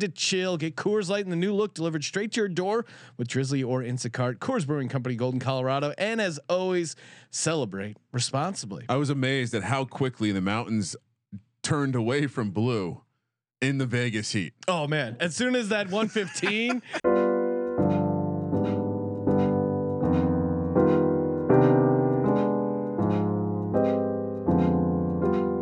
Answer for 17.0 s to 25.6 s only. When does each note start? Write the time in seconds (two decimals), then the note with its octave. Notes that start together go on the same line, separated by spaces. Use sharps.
17.04 G3 B3 F4 B4 D5
17.78 G2 D3 F3
18.52 G#2 G3 B3 D4
19.27 G2 D3 G3 B3
20.00 F2 D#3 B3
20.75 D#3 G3 B3 F4 B4
21.49 C3 D#3 B3 D4 G4
22.24 G#3 B3 D4
22.98 G#2 F3 G#3
23.72 G#3 C4 G4 B4 D#5
24.46 F2 D3 F3 G#3 B3
25.22 G3 B3 F4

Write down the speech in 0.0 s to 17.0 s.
to chill. Get Coors Light in the new look delivered straight to your door with Drizzly or Instacart. Coors Brewing Company, Golden, Colorado. And as always, celebrate responsibly. I was amazed at how quickly the mountains turned away from blue in the Vegas heat. Oh man! As soon as that 115,